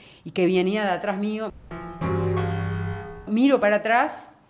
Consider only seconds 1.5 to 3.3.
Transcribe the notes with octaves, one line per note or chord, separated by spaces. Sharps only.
E3 F3
G2 A#2 C#3 E3 G3 C4 F#4
A#1 G#4 C#6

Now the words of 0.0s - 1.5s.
y que venía de atrás mío.